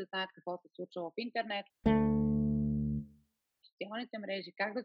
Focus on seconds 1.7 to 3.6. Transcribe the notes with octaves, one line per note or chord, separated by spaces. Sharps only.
D2 A3